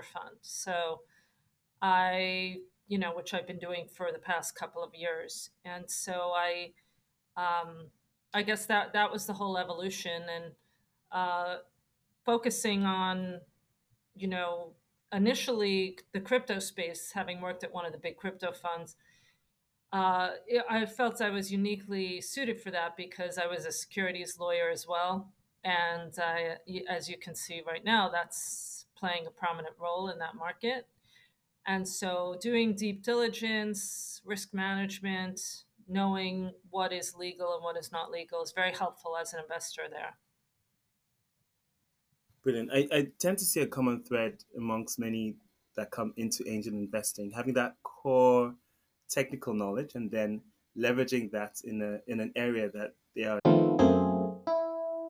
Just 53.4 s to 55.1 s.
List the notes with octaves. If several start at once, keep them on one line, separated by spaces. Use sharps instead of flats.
D#3 F3 A3 B3 C4 F4
F#2 A3 A#3 C4 G#4
E4